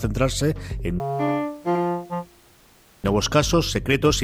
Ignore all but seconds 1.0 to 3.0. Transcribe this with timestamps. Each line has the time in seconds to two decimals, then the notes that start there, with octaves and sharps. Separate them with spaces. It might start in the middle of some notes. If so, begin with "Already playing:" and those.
Already playing: C#3
1.19 D4
1.66 F3 F4
2.11 F3